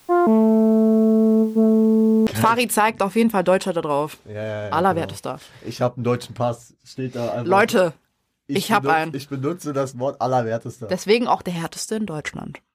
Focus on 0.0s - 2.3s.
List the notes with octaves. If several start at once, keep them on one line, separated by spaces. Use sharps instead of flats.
F4
A3
A3